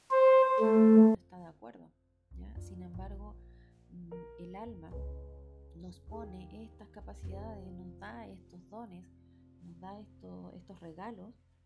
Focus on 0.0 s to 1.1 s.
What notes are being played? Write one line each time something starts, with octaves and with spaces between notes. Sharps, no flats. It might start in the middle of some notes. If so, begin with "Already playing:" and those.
C5
A3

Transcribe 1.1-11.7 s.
está de acuerdo. ¿ya? Sin embargo, el alma nos pone estas capacidades, nos da estos dones, nos da estos regalos